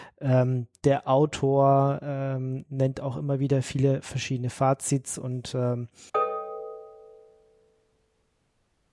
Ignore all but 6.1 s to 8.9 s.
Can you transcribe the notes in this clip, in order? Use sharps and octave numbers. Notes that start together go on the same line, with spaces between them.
A4 B4 C#5 D#5 G5 D#6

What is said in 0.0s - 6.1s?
ähm, der Autor ähm, nennt auch immer wieder viele verschiedene Fazits und ähm,